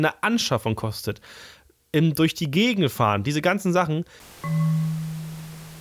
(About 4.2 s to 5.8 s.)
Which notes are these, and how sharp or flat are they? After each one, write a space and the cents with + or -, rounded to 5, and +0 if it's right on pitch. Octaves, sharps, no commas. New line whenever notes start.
D#3 +35